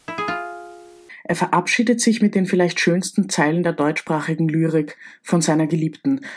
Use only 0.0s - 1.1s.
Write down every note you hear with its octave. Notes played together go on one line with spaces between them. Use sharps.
E4
G#4
F4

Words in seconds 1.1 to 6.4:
Er verabschiedet sich mit den vielleicht schönsten Zeilen der deutschsprachigen Lyrik von seiner Geliebten,